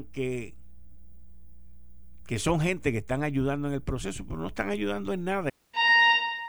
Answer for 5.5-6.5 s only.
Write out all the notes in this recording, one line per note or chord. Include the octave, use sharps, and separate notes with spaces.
A#5